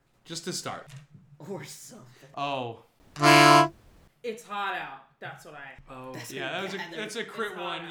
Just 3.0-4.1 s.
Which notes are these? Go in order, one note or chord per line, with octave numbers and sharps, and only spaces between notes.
D3 E4 F4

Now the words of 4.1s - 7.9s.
it's hot out. That's what I. Oh, yeah, that was a, that's a crit It's hot one.